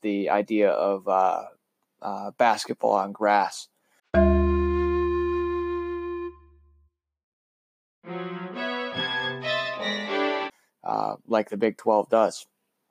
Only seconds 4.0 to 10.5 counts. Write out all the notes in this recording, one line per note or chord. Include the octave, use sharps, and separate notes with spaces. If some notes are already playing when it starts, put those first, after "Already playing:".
D2 G3 F4 E5
F3 F#3
B3 C#5 E5
C3 B3 A5 G#6
D#5 E5 C6 A6
G1 G#3 D5 A#6 B6
D4 E4 G4 A4 C#5 D5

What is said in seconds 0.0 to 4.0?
the idea of uh, uh, basketball on grass,